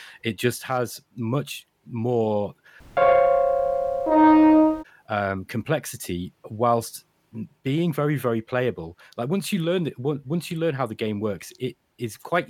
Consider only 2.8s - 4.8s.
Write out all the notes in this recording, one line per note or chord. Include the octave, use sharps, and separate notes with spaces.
C5 C#5 F5
D#4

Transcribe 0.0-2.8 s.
It just has much more